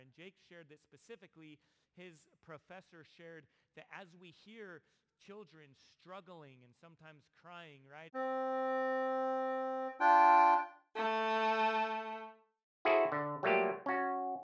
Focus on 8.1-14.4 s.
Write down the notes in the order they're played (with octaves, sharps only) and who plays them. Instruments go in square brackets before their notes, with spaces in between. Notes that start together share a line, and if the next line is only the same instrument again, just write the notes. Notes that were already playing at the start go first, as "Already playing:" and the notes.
[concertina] C4
D4 F4 G5
[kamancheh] A3
[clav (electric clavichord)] E4 F#4 G#4 A4 C5 E5
D3
F#3 G3 A3 A#3 F4 G4
C#4 F#4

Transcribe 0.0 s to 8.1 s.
And Jake shared that specifically his professor shared that as we hear children struggling and sometimes crying, right?